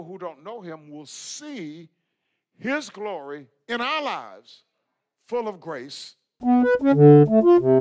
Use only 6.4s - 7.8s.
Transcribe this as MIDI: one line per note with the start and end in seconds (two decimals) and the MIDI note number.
6.44 6.62 59
6.62 6.74 71
6.82 6.92 61
6.93 7.23 50
7.28 7.39 57
7.43 7.57 65
7.58 7.78 48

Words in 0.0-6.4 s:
who don't know him will see his glory in our lives, full of grace